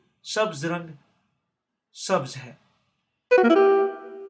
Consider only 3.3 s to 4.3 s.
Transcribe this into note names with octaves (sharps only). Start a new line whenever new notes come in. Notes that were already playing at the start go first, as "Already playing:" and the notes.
B4
F#4
A#3
E4
G4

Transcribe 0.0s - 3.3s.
سبز رنگ سبز ہے